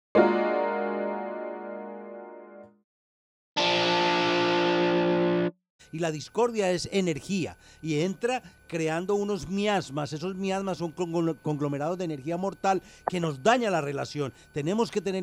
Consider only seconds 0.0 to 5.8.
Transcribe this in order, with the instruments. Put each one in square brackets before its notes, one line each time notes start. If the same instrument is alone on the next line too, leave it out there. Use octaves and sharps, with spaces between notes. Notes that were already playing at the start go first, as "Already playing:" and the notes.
[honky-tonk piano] G#3 A#3 D4 F4 F#4 A#4
[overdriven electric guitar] F3 D4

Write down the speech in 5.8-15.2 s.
Y la discordia es energía y entra creando unos miasmas. Esos miasmas son conglo- conglomerados de energía mortal que nos daña la relación. Tenemos que tener